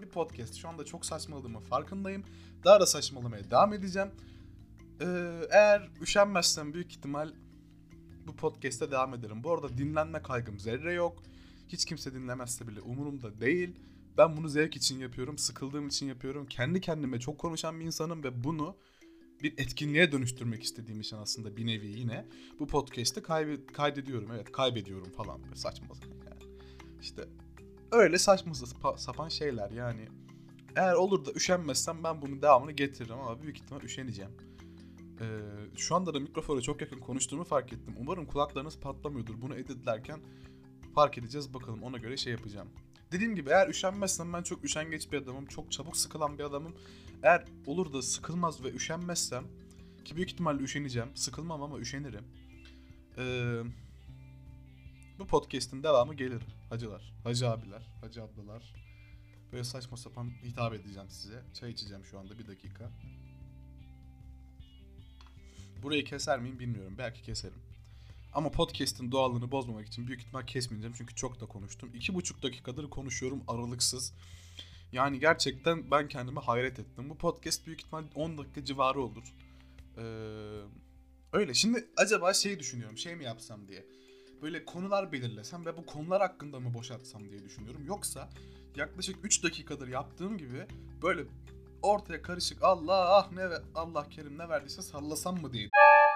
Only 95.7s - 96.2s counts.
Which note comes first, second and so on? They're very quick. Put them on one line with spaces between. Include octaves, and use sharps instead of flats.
G#5 D5 A5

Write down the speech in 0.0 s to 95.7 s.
bir podcast. Şu anda çok saçmaladığımı farkındayım. Daha da saçmalamaya devam edeceğim. Ee, eğer üşenmezsem büyük ihtimal bu podcast'te devam ederim. Bu arada dinlenme kaygım zerre yok. Hiç kimse dinlemezse bile umurumda değil. Ben bunu zevk için yapıyorum, sıkıldığım için yapıyorum. Kendi kendime çok konuşan bir insanım ve bunu bir etkinliğe dönüştürmek istediğim için aslında bir nevi yine bu podcast'te kaybe- kaydediyorum. Evet kaybediyorum falan böyle saçma yani. İşte öyle saçma sapan şeyler yani. Eğer olur da üşenmezsem ben bunun devamını getiririm ama büyük ihtimal üşeneceğim. Ee, şu anda da mikrofona çok yakın konuştuğumu fark ettim. Umarım kulaklarınız patlamıyordur. Bunu editlerken fark edeceğiz bakalım ona göre şey yapacağım. Dediğim gibi eğer üşenmezsem ben çok üşengeç bir adamım. Çok çabuk sıkılan bir adamım. Eğer olur da sıkılmaz ve üşenmezsem ki büyük ihtimalle üşeneceğim. Sıkılmam ama üşenirim. Ee, bu podcast'in devamı gelir hacılar. Hacı abiler, hacı ablalar. Böyle saçma sapan hitap edeceğim size. Çay içeceğim şu anda bir dakika. Burayı keser miyim bilmiyorum. Belki keserim. Ama podcast'in doğallığını bozmamak için büyük ihtimal kesmeyeceğim çünkü çok da konuştum. İki buçuk dakikadır konuşuyorum aralıksız. Yani gerçekten ben kendime hayret ettim. Bu podcast büyük ihtimal 10 dakika civarı olur. Ee, öyle. Şimdi acaba şey düşünüyorum. Şey mi yapsam diye. Böyle konular belirlesem ve bu konular hakkında mı boşaltsam diye düşünüyorum. Yoksa yaklaşık 3 dakikadır yaptığım gibi böyle ortaya karışık Allah ah ne Allah kerim ne verdiyse sallasam mı diye